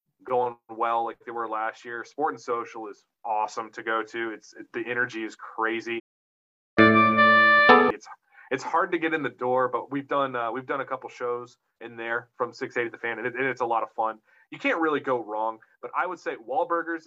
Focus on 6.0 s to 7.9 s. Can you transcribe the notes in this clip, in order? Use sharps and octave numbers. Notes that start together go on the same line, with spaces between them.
A2 D5
D6
D5
B3 G#4 A4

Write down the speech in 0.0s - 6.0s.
going well, like they were last year, Sport and Social is awesome to go to. It's it, the energy is crazy.